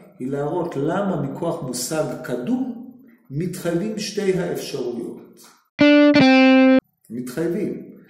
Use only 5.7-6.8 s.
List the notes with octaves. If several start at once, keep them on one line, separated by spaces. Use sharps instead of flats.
D4
D4
C4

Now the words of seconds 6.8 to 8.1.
מתחייבים.